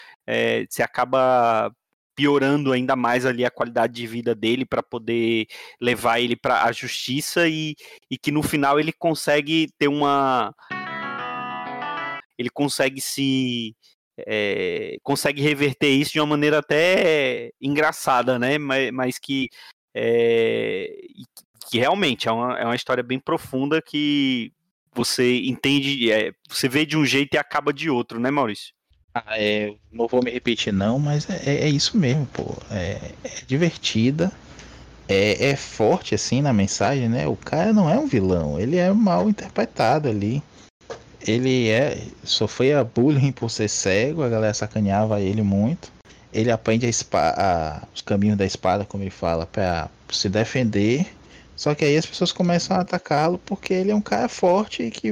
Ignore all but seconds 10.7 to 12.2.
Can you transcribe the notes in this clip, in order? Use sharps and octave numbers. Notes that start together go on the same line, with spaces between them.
C#2 F#4
C#2 E4
B2 C#4
E3 B3
C#2
E3
C#3 B3
E3 D4
C#3 E4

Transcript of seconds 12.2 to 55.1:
ele consegue se é, consegue reverter isso de uma maneira até engraçada, né? Mas, mas que, é, que realmente é uma, é uma história bem profunda que você entende, é, você vê de um jeito e acaba de outro, né, Maurício? Ah, é, não vou me repetir não, mas é, é, é isso mesmo, pô. É, é, divertida, é, é forte assim na mensagem, né? O cara não é um vilão, ele é mal interpretado ali. Ele é sofria bullying por ser cego, a galera sacaneava ele muito. Ele aprende a a, os caminhos da espada, como ele fala, para se defender só que aí as pessoas começam a atacá-lo porque ele é um cara forte que